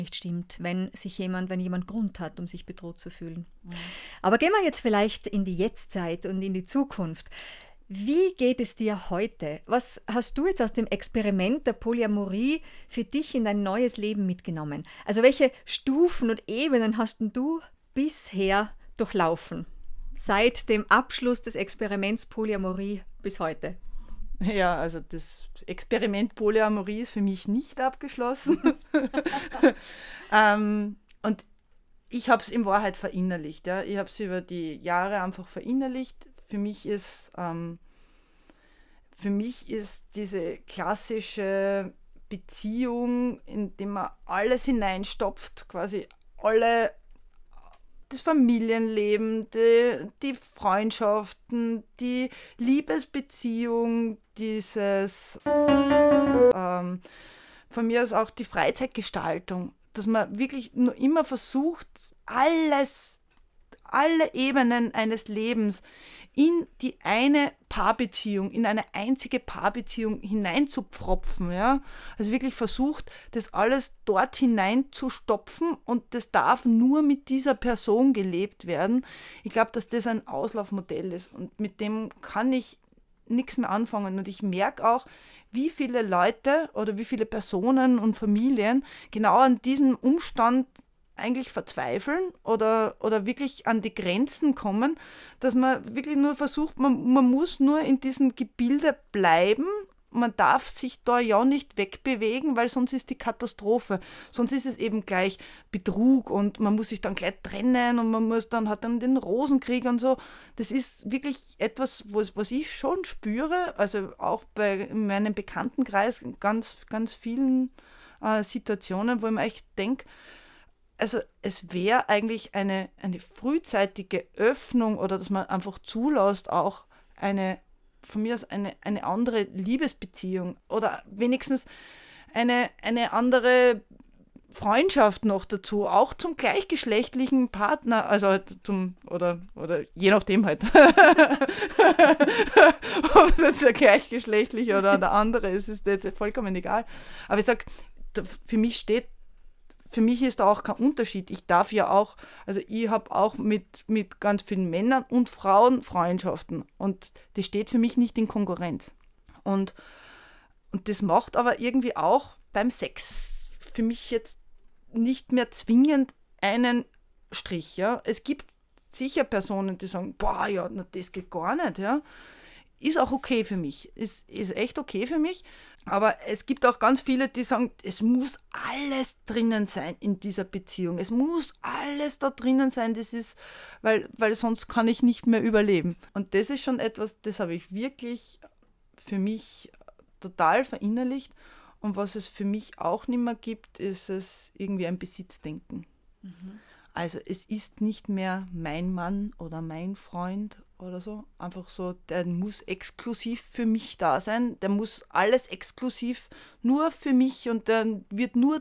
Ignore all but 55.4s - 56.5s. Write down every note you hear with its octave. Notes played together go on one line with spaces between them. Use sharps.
D4
C#4
D4
C#4
C#4
B3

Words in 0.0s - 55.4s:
nicht stimmt, wenn sich jemand, wenn jemand Grund hat, um sich bedroht zu fühlen. Mhm. Aber gehen wir jetzt vielleicht in die Jetztzeit und in die Zukunft. Wie geht es dir heute? Was hast du jetzt aus dem Experiment der Polyamorie für dich in dein neues Leben mitgenommen? Also welche Stufen und Ebenen hast du bisher durchlaufen? Seit dem Abschluss des Experiments Polyamorie bis heute? Ja, also das Experiment Polyamorie ist für mich nicht abgeschlossen. ähm, und ich habe es in Wahrheit verinnerlicht. Ja. Ich habe es über die Jahre einfach verinnerlicht. Für mich ist, ähm, für mich ist diese klassische Beziehung, in der man alles hineinstopft, quasi alle das Familienleben, die, die Freundschaften, die Liebesbeziehung, dieses,